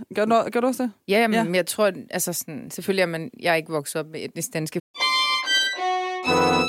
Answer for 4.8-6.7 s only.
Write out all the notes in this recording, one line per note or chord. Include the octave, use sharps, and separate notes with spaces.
C6 D6
G6 B6
F#4
F2 D#3 B3 E6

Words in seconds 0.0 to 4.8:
Gør, du, gør du også det? Ja, men Ja. jeg tror, altså sådan, selvfølgelig er man, jeg er ikke vokset op med etnisk danske